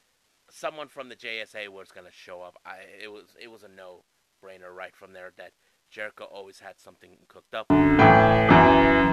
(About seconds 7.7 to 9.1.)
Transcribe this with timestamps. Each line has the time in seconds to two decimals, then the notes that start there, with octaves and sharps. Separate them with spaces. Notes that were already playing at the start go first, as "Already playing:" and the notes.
Already playing: F#2 D3
7.99 A2 E3 G5
8.49 F#2 E3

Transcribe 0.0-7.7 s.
someone from the JSA was gonna show up. I it was it was a no brainer right from there that Jericho always had something cooked up.